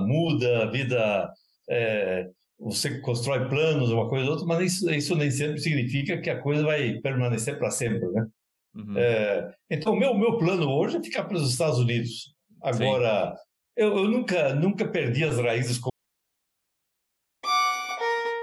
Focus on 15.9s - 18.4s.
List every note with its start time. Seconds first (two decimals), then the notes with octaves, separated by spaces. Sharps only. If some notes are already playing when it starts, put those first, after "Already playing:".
17.45 F#5 D6
17.99 A#4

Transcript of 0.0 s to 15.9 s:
muda, a vida é, você constrói planos, uma coisa ou outra, mas isso, isso nem sempre significa que a coisa vai permanecer para sempre, né? Uhum. É, então, meu meu plano hoje é ficar para os Estados Unidos. Agora, eu, eu, nunca nunca perdi as raízes com